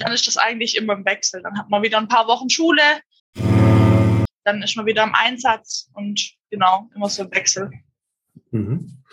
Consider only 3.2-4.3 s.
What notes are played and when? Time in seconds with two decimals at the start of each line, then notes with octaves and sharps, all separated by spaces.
3.40 F#2 A2 C3